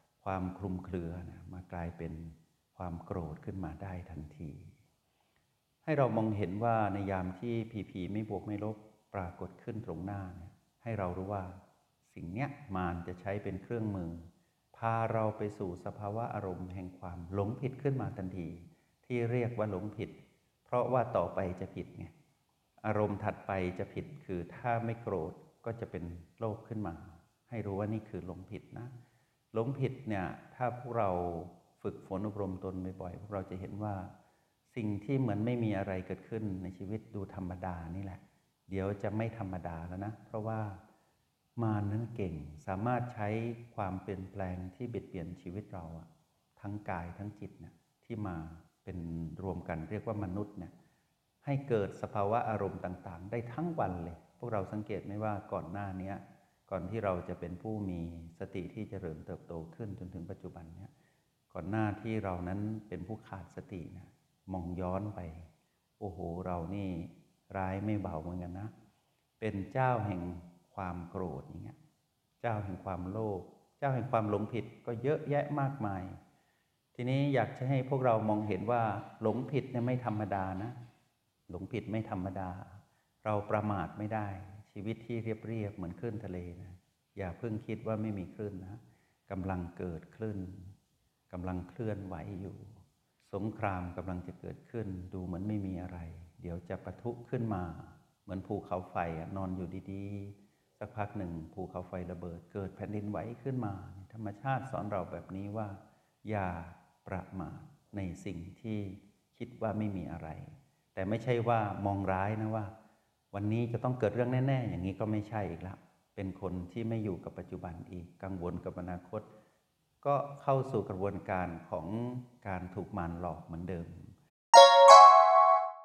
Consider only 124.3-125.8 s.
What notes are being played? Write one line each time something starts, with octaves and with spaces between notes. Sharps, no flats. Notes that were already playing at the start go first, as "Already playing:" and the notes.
C#5 F5 A#5
E5 F#5 G#5 C6 C#6